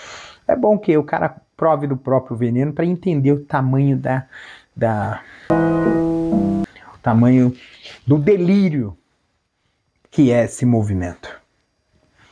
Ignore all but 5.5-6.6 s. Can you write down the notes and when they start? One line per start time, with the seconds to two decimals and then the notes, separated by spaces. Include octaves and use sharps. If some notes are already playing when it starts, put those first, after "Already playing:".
Already playing: G#2 E3 D#5
5.86 E3
6.32 G2